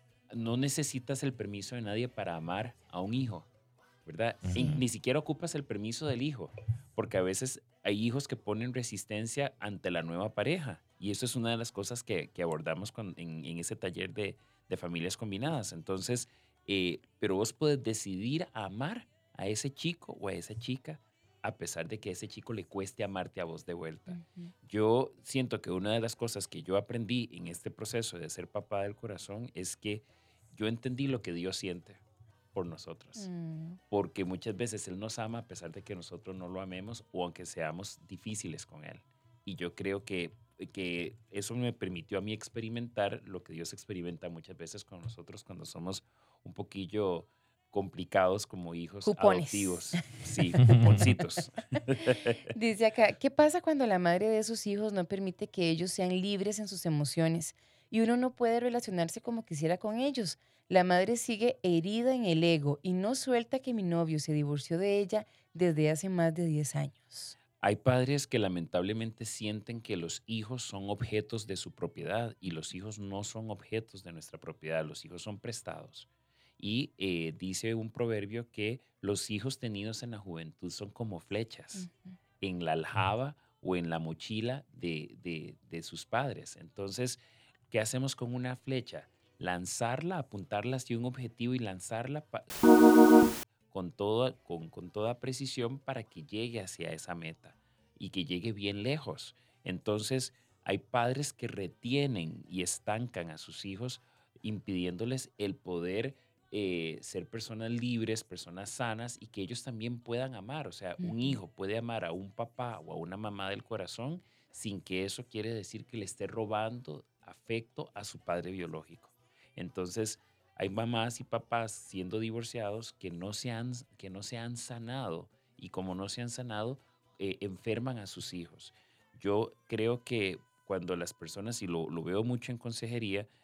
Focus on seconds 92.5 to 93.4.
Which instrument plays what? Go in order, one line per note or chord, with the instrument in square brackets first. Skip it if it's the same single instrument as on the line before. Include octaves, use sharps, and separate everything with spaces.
[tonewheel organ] A#3 D#4 F#4